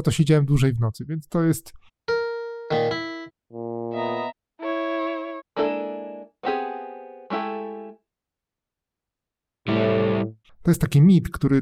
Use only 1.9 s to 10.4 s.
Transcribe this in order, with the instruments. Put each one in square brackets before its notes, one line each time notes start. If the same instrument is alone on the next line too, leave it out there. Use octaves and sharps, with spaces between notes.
[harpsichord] A#4
A#2 D#3
E4
[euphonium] A#2
[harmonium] B3 D#5 [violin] E5 A#5
[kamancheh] E4 C#5
[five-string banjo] G#3 A#3 D4 E4 A4
B3 C4 G4 G#4
G#3 A3 E4 G4 A4
[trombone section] A2 [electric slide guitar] G3 E4